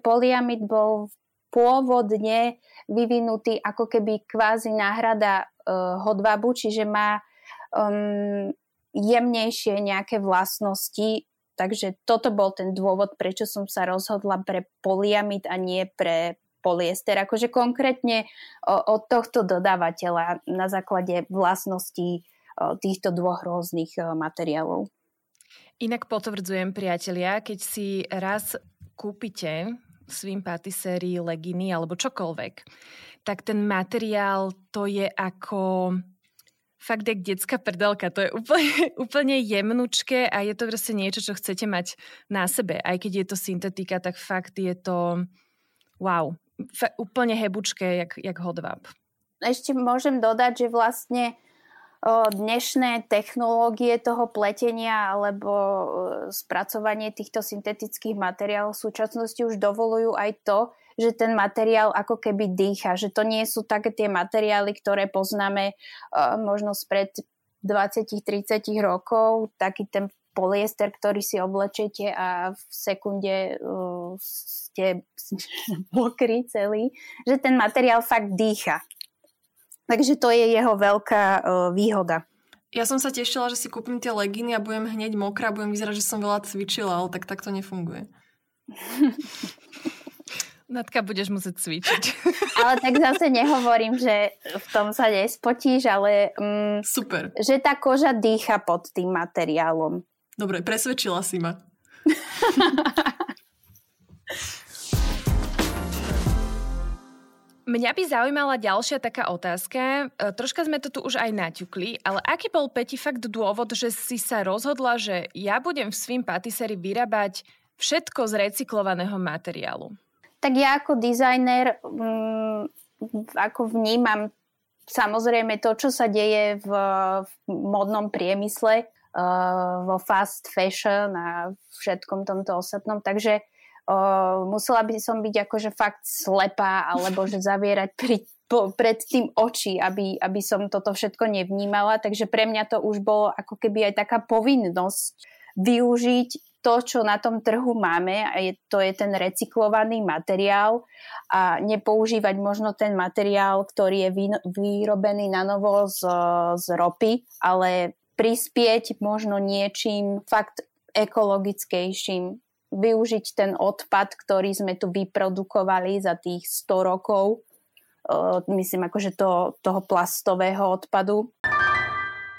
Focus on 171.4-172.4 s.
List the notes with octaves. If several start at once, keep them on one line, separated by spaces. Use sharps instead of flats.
A6
D6
G6
D6
B6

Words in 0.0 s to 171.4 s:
polyamid bol pôvodne vyvinutý ako keby kvázi náhrada uh, hodvabu, čiže má um, jemnejšie nejaké vlastnosti, takže toto bol ten dôvod, prečo som sa rozhodla pre polyamid a nie pre polyester. Akože konkrétne od tohto dodávateľa na základe vlastností týchto dvoch rôznych materiálov. Inak potvrdzujem, priatelia, keď si raz kúpite svým patisserii leginy alebo čokoľvek, tak ten materiál to je ako fakt jak detská prdelka. To je úplne, úplne jemnučké a je to proste niečo, čo chcete mať na sebe. Aj keď je to syntetika, tak fakt je to wow. F- úplne hebučké, jak, jak hodvab. Ešte môžem dodať, že vlastne dnešné technológie toho pletenia alebo e, spracovanie týchto syntetických materiálov v súčasnosti už dovolujú aj to, že ten materiál ako keby dýcha, že to nie sú také tie materiály, ktoré poznáme uh, možno spred 20-30 rokov, taký ten polyester, ktorý si oblečete a v sekunde uh, ste mokrí celý, že ten materiál fakt dýcha. Takže to je jeho veľká výhoda. Ja som sa tešila, že si kúpim tie leginy a budem hneď mokrá, budem vyzerať, že som veľa cvičila, ale tak, tak to nefunguje. Natka, budeš musieť cvičiť. ale tak zase nehovorím, že v tom sa nespotíš, ale... Um, Super. Že tá koža dýcha pod tým materiálom. Dobre, presvedčila si ma. Mňa by zaujímala ďalšia taká otázka. E, troška sme to tu už aj naťukli, ale aký bol Peti fakt dôvod, že si sa rozhodla, že ja budem v svým patisserie vyrábať všetko z recyklovaného materiálu? Tak ja ako dizajner m, mm, ako vnímam samozrejme to, čo sa deje v, v modnom priemysle, uh, vo fast fashion a všetkom tomto ostatnom. Takže uh, musela by som byť akože fakt slepá alebo že zavierať pri, po, pred tým oči, aby, aby som toto všetko nevnímala. Takže pre mňa to už bolo ako keby aj taká povinnosť využiť to, čo na tom trhu máme, a je, to je ten recyklovaný materiál. A nepoužívať možno ten materiál, ktorý je vy, vyrobený na novo z, z ropy, ale prispieť možno niečím fakt ekologickejším využiť ten odpad, ktorý sme tu vyprodukovali za tých 100 rokov, myslím akože to, toho plastového odpadu.